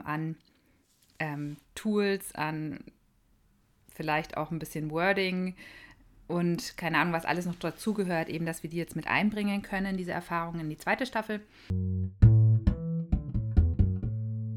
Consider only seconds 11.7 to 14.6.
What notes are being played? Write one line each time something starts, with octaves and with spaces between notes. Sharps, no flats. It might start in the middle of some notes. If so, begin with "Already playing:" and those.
Already playing: F#2
A2
E3
D3
A2
E2
F#2
A2